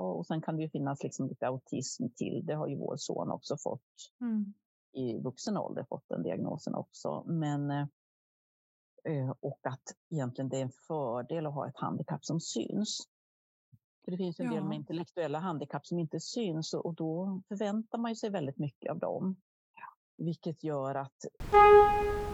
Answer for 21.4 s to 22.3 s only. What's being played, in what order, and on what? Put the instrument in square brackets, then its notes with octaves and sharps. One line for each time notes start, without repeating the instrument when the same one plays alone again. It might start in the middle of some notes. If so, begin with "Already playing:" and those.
[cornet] G#4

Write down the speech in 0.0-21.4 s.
Och, sen kan det ju finnas liksom lite autism till. Det har ju vår son också fått. Mm. I vuxen ålder fått den diagnosen också. Men, eh, och att egentligen det är en fördel att ha ett handikapp som syns. För det finns en ja. del med intellektuella handikapp som inte syns och då förväntar man sig väldigt mycket av dem. Vilket gör att